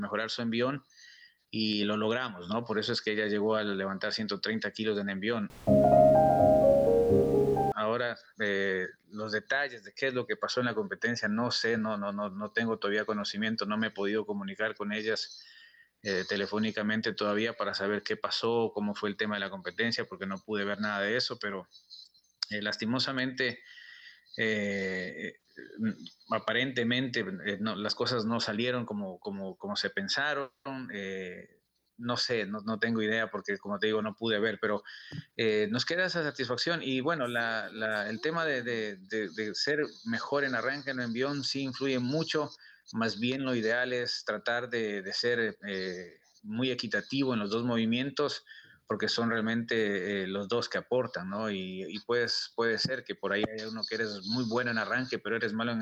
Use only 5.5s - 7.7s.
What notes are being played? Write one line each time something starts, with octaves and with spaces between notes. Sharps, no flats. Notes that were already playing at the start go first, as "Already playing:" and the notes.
C#2 C#3 G#3 C4 D#5
F5
D#5
G5
F5
C#2 C#3 G#3 C4 D#5
C#5
A#4
C#2 C#3 G#3 C4 G4
G#4
G5